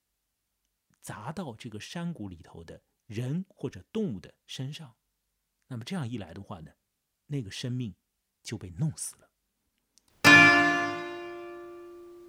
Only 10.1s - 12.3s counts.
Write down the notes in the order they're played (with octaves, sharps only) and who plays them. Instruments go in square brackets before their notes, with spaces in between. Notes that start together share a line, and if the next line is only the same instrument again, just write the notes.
[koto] D4 F4